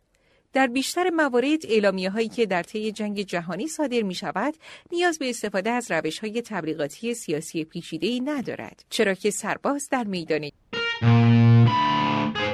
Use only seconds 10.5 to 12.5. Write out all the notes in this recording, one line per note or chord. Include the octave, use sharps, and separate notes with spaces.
A#4
A#2
D2 B5
G#4 C5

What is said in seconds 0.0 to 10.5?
در بیشتر موارد اعلامیه هایی که در طی جنگ جهانی صادر می شود نیاز به استفاده از روش های تبلیغاتی سیاسی پیچیده ندارد چرا که سرباز در میدان